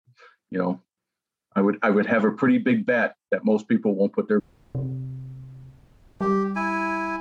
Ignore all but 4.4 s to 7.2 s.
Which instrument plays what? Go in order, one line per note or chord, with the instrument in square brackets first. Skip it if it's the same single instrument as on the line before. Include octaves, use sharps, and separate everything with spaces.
[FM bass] C3
[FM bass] G3 [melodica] G4
[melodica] E4 G#5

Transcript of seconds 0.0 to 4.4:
you know, I would I would have a pretty big bet that most people won't put their